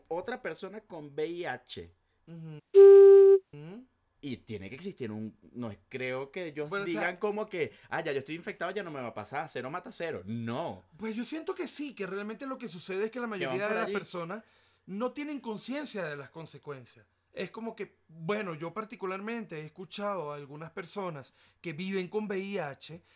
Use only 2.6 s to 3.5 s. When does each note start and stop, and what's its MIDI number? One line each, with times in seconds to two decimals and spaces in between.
2.75 3.34 67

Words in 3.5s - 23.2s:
Y tiene que existir un... No es- creo que ellos Bueno, o sea- digan como que, ah, ya yo estoy infectado, ya no me va a pasar, cero mata cero. No. Pues yo siento que sí, que realmente lo que sucede es que la mayoría de las allí. personas no tienen conciencia de las consecuencias. Es como que, bueno, yo particularmente he escuchado a algunas personas que viven con VIH